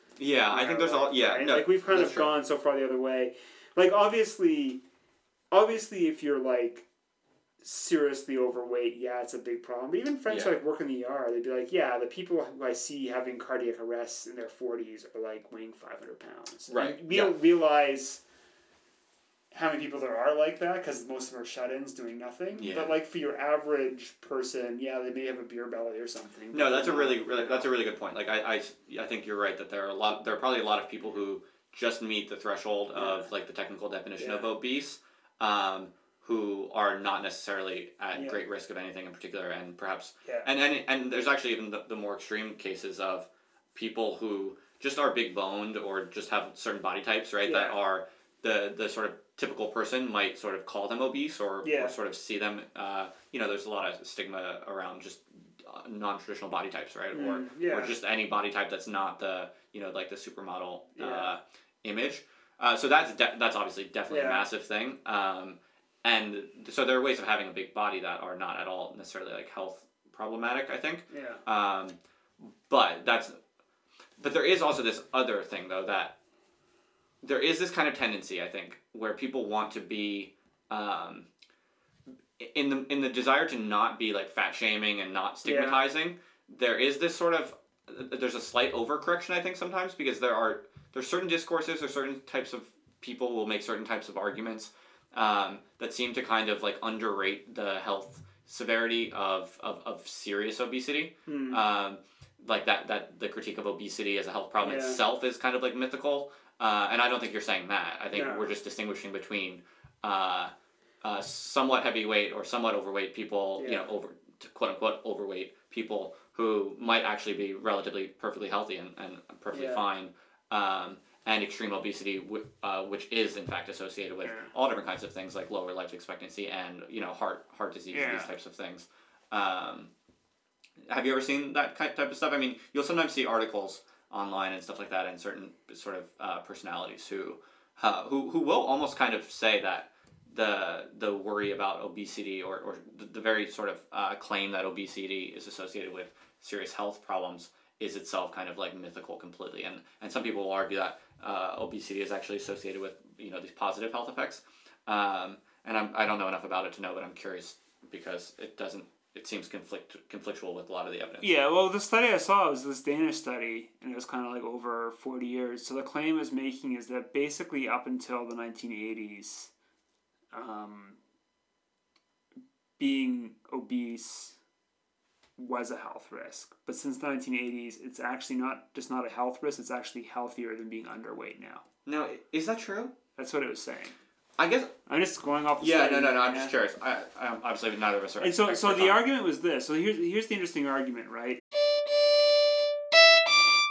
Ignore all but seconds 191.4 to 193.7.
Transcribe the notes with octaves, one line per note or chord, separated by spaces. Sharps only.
D5
D5
E5
D6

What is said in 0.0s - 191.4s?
Yeah, I think there's all. Yeah, Right? no, like we've kind of true. gone so far the other way. Like obviously, obviously, if you're like seriously overweight, yeah, it's a big problem. But even friends who like work in the ER, they'd be like, yeah, the people who I see having cardiac arrests in their forties are like weighing five hundred pounds. And Right, we yeah. don't realize how many people there are like that because most of them are shut-ins doing nothing. Yeah. But like for your average person, yeah, they may have a beer belly or something. No, that's a really, really, that's a really good point. Like I, I, I think you're right that there are a lot. There are probably a lot of people who just meet the threshold of like the technical definition of obese, um, who are not necessarily at Yeah. great risk of anything in particular, and perhaps Yeah. and and and there's actually even the, the more extreme cases of people who just are big boned or just have certain body types, right? That are the the sort of typical person might sort of call them obese or, Yeah. or sort of see them. Uh, you know, there's a lot of stigma around just uh, non-traditional body types, right? Mm, or yeah. or just any body type that's not the you know like the supermodel Yeah. uh, image. Uh, so that's de- that's obviously definitely Yeah. a massive thing. Um, and so there are ways of having a big body that are not at all necessarily like health problematic. I think. Yeah. Um, but that's, but there is also this other thing though that there is this kind of tendency I think where people want to be um, in the in the desire to not be like fat shaming and not stigmatizing. There is this sort of there's a slight overcorrection I think sometimes because there are there's certain discourses or certain types of people will make certain types of arguments um, that seem to kind of like underrate the health severity of, of, of serious obesity. Hmm. Um, like that, that the critique of obesity as a health problem Yeah. itself is kind of like mythical. Uh, and I don't think you're saying that. I think No. we're just distinguishing between uh, uh, somewhat heavyweight or somewhat overweight people, you know, over quote unquote overweight people who might actually be relatively perfectly healthy and, and perfectly Yeah. fine. Um, and extreme obesity, wh- uh, which is in fact associated with Yeah. all different kinds of things like lower life expectancy and you know heart heart disease Yeah. these types of things. Um, have you ever seen that kind type of stuff? I mean, you'll sometimes see articles online and stuff like that, and certain sort of uh, personalities who, uh, who who will almost kind of say that the the worry about obesity or, or the, very sort of uh, claim that obesity is associated with serious health problems is itself kind of like mythical completely, and and some people will argue that uh, obesity is actually associated with you know these positive health effects, um, and I'm, I don't know enough about it to know, but I'm curious because it doesn't it seems conflict conflictual with a lot of the evidence. Yeah, well, the study I saw was this Danish study, and it was kind of like over 40 years. So the claim is making is that basically up until the 1980s, um, being obese was a health risk. But since the 1980s, it's actually not just not a health risk, it's actually healthier than being underweight now. Now, is that true? That's what it was saying. I guess. I'm just going off the Yeah, no, no, no. I'm just curious. I, I'm obviously neither of us are. And so, so the on argument was this. So here's here's the interesting argument, right?